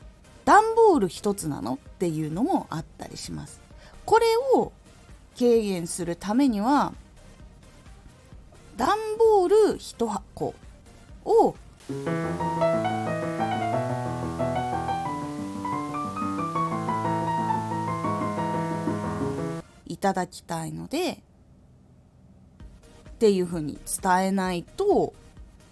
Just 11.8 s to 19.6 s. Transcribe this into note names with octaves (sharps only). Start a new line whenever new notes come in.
C#3
E3
F2
E3 A#5
E3
E5
A2
F#5
A2
E3 D#5
E3
A2 G5
A2 F#5
F5
B2 E5
B2
E2
E2
B2 E5
B2 F#5
E2 G5
E2 G5
D3 B5
D3
G2
G2
B5
D3 C6
D3
D6
G2
D#6
G2
E3 D6
E3 C#6
C#6
A2 C6
A2 B5
E3 A#5
E3
A#5
A2
A5
A2
E3 A#5
E3 C6
G#2 C#6
G#2 C6
E3 A#5
E3
G#2
G#2
E2
C#3
E3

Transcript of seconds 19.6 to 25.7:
いただきたいのでっていうふうに伝えないと